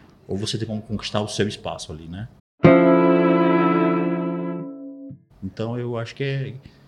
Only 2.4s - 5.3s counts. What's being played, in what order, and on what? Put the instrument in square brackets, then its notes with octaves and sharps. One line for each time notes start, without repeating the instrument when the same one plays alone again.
[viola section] D3 E4 [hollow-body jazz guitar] F3 [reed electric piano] C#4 C5 E5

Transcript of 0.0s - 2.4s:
ou você tem como conquistar o seu espaço ali, né?